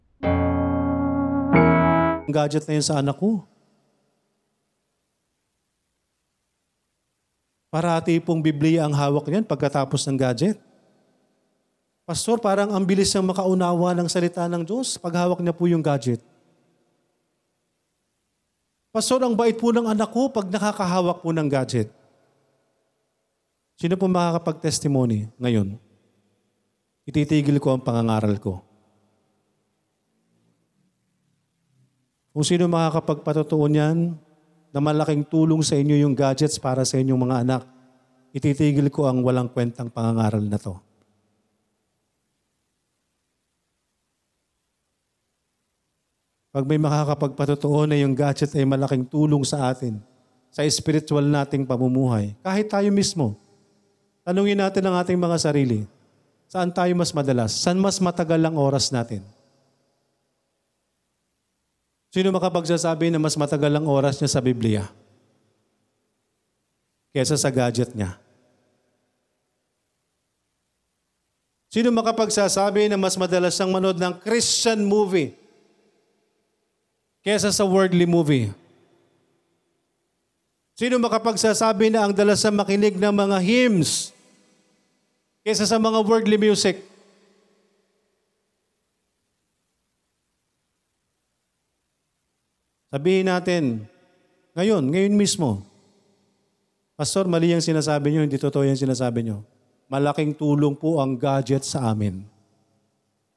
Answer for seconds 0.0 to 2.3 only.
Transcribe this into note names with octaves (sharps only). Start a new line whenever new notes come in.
F2 B2 C#4
E2 E4 A#4 C#7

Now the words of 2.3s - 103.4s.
gadget na yun sa anak ko. Parati pong Biblia ang hawak niyan pagkatapos ng gadget. Pastor, parang ang bilis niyang makaunawa ng salita ng Diyos pag hawak niya po yung gadget. Pastor, ang bait po ng anak ko pag nakakahawak po ng gadget. Sino po makakapag-testimony ngayon? Ititigil ko ang pangangaral ko. Kung sino makakapagpatotoo niyan na malaking tulong sa inyo yung gadgets para sa inyong mga anak, ititigil ko ang walang kwentang pangangaral na to. Pag may makakapagpatotoo na yung gadget ay malaking tulong sa atin, sa spiritual nating pamumuhay, kahit tayo mismo, tanungin natin ang ating mga sarili, saan tayo mas madalas? Saan mas matagal ang oras natin? Sino makapagsasabi na mas matagal ang oras niya sa Biblia? Kesa sa gadget niya. Sino makapagsasabi na mas madalas siyang manood ng Christian movie kesa sa worldly movie? Sino makapagsasabi na ang dalas sa makinig ng mga hymns kesa sa mga worldly music? Sabihin natin, ngayon, ngayon mismo, Pastor, mali yung sinasabi nyo, hindi totoo yung sinasabi nyo. Malaking tulong po ang gadget sa amin.